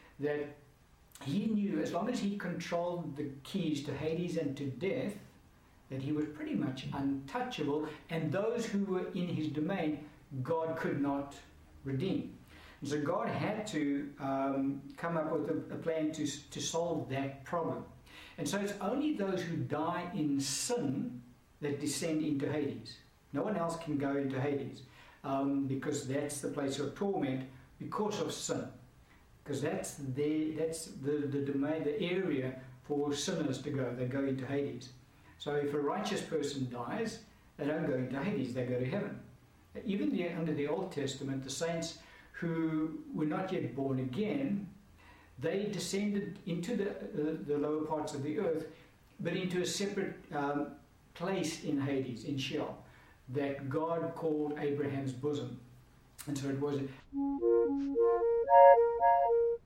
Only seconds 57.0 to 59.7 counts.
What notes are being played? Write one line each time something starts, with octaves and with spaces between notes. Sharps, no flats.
C#4
F4 A#4
C#4
F4 A#4
A#4
C#5 F5 A#5
A#4
C#5 F5 A#5
A#4